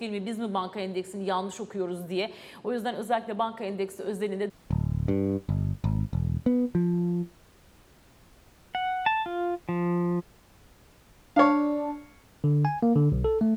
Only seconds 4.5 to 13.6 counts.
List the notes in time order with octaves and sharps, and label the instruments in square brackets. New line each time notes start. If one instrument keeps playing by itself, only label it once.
[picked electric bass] D1
G2
G1
G#1
E1
B3
F3
[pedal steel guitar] F#5
A5
F4
F3
[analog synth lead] D4 [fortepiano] C#5 F5
[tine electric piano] D3
G#5
A#3
D3
B1
A4
A3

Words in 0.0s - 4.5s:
değil mi? Biz mi banka endeksini yanlış okuyoruz diye. O yüzden özellikle banka endeksi özelinde